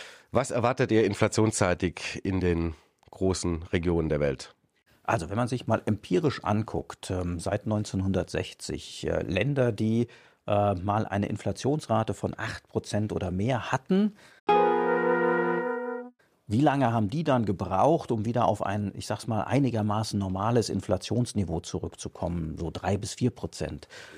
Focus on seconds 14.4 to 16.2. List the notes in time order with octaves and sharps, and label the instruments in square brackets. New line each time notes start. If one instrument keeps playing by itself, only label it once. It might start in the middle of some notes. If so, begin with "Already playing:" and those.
[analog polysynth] F3 [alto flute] B3 [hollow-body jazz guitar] G#4 [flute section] A#4 B4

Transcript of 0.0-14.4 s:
Was erwartet ihr inflationsseitig in den großen Regionen der Welt? Also wenn man sich mal empirisch anguckt, ähm, seit 1960 äh, Länder, die äh, mal eine Inflationsrate von acht Prozent oder mehr hatten,